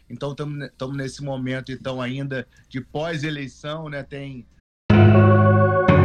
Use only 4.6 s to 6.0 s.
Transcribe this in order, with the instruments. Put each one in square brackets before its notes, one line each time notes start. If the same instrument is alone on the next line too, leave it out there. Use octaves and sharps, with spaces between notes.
[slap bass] G#2 D#3 [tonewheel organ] F4 E5 F#5
[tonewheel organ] F#4 C#5
[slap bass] F#2 D3 D#3